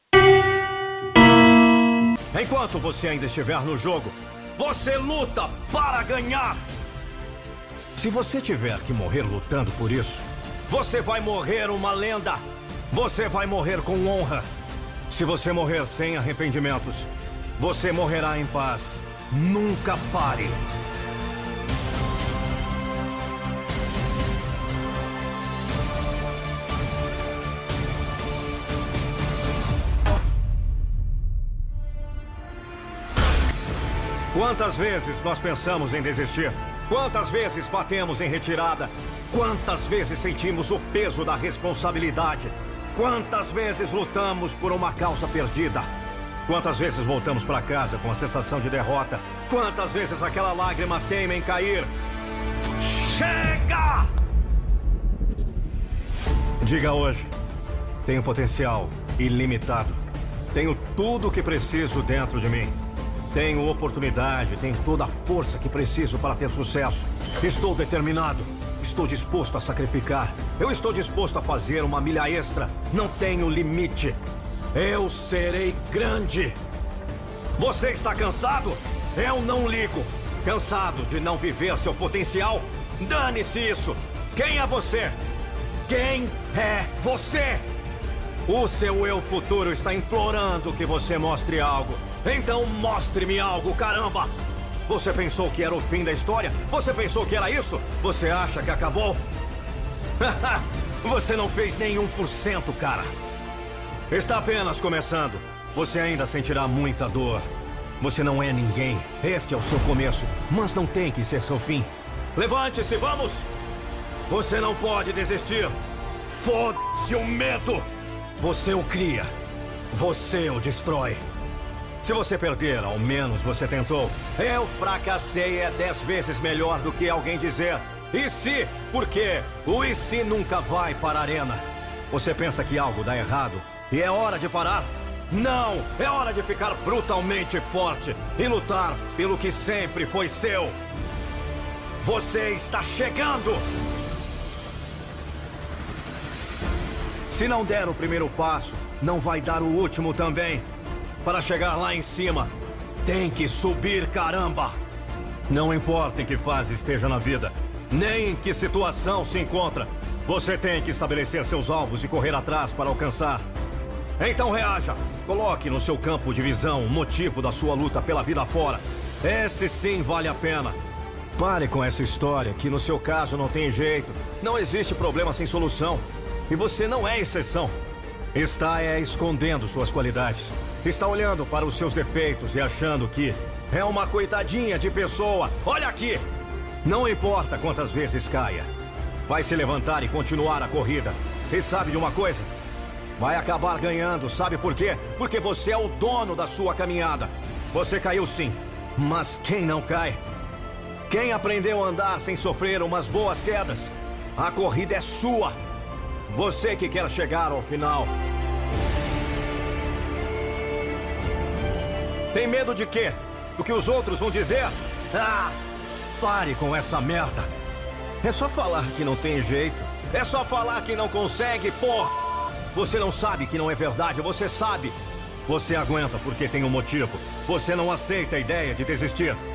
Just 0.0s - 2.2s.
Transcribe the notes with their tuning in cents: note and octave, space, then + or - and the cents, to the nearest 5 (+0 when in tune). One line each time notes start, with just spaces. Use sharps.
G4 -20 F#5 +0
A#3 +0 E4 +0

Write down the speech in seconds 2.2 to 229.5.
Enquanto você ainda estiver no jogo, você luta para ganhar. Se você tiver que morrer lutando por isso, você vai morrer uma lenda. Você vai morrer com honra. Se você morrer sem arrependimentos, você morrerá em paz. Nunca pare. Quantas vezes nós pensamos em desistir? Quantas vezes batemos em retirada? Quantas vezes sentimos o peso da responsabilidade? Quantas vezes lutamos por uma causa perdida? Quantas vezes voltamos para casa com a sensação de derrota? Quantas vezes aquela lágrima teima em cair? Chega! Diga hoje: tenho potencial ilimitado. Tenho tudo o que preciso dentro de mim. Tenho oportunidade, tenho toda a força que preciso para ter sucesso. Estou determinado. Estou disposto a sacrificar. Eu estou disposto a fazer uma milha extra. Não tenho limite. Eu serei grande. Você está cansado? Eu não ligo. Cansado de não viver seu potencial? Dane-se isso. Quem é você? Quem é você? O seu eu futuro está implorando que você mostre algo. Então mostre-me algo, caramba! Você pensou que era o fim da história? Você pensou que era isso? Você acha que acabou? Você não fez nenhum por cento, cara. Está apenas começando. Você ainda sentirá muita dor. Você não é ninguém. Este é o seu começo, mas não tem que ser seu fim. Levante-se, vamos! Você não pode desistir. Foda-se o medo! Você o cria. Você o destrói. Se você perder, ao menos você tentou. Eu fracassei é dez vezes melhor do que alguém dizer. E se? Porque o e se nunca vai para a arena. Você pensa que algo dá errado e é hora de parar? Não! É hora de ficar brutalmente forte e lutar pelo que sempre foi seu. Você está chegando! Se não der o primeiro passo, não vai dar o último também. Para chegar lá em cima, tem que subir, caramba! Não importa em que fase esteja na vida, nem em que situação se encontra, você tem que estabelecer seus alvos e correr atrás para alcançar. Então reaja! Coloque no seu campo de visão o motivo da sua luta pela vida fora. Esse sim vale a pena. Pare com essa história que no seu caso não tem jeito. Não existe problema sem solução. E você não é exceção. Está é escondendo suas qualidades. Está olhando para os seus defeitos e achando que é uma coitadinha de pessoa. Olha aqui! Não importa quantas vezes caia. Vai se levantar e continuar a corrida. E sabe de uma coisa? Vai acabar ganhando, sabe por quê? Porque você é o dono da sua caminhada. Você caiu sim, mas quem não cai? Quem aprendeu a andar sem sofrer umas boas quedas? A corrida é sua. Você que quer chegar ao final. Tem medo de quê? Do que os outros vão dizer? Ah! Pare com essa merda! É só falar que não tem jeito. É só falar que não consegue, porra! Você não sabe que não é verdade, você sabe. Você aguenta porque tem um motivo. Você não aceita a ideia de desistir.